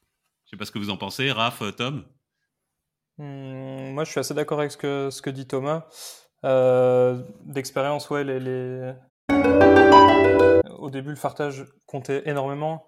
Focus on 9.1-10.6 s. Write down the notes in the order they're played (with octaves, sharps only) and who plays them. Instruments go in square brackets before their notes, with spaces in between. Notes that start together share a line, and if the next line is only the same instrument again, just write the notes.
[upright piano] C#4 [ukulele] F#5
[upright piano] C#4 [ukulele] B4
[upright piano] D4
[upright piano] E4 [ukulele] G4
[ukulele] G4
[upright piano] D4
[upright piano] E4 [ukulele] B5
[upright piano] G4 [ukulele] E5
[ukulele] B4
[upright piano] E4
[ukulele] B4